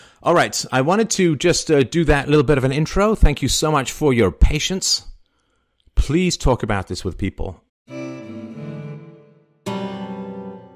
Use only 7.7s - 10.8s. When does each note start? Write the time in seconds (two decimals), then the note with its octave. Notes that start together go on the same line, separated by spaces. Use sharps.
7.89 C3 E4 D5
8.24 G#2 A3 A#3
8.55 D3 E3 G#3
9.66 F#2 B2 G3 C4 B4 A5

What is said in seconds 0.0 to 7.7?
all right, I wanted to just uh, do that little bit of an intro. Thank you so much for your patience. Please talk about this with people.